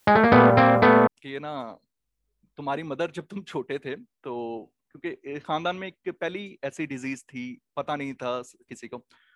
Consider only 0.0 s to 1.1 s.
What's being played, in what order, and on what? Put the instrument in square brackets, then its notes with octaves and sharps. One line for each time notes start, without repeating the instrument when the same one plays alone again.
[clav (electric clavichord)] G#3
A3
A#3
A#2 G3 A3 B3
A#3 C4
A3 B3